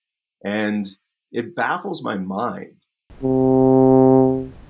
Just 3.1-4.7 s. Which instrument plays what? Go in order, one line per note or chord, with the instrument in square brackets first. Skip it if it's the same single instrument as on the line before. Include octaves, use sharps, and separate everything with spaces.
[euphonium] C3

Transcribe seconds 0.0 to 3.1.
And it baffles my mind